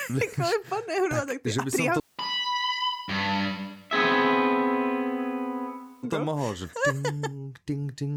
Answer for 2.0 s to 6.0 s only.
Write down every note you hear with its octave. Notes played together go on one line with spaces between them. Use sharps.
B5
G2
B3 C4 G#4 E5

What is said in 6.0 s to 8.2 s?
toto mohol, že ting, ting,